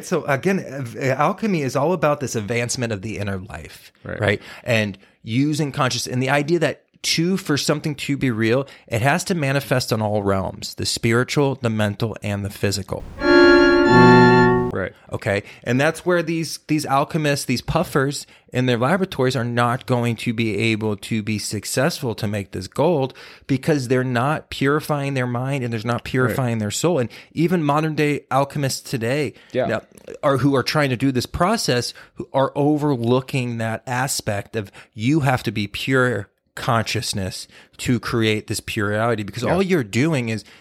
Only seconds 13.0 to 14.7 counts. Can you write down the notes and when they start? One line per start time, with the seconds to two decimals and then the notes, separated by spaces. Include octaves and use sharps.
13.20 C#4 D4 F4 F6 G#6
13.84 B2 F3 F#4 A5 F6 A6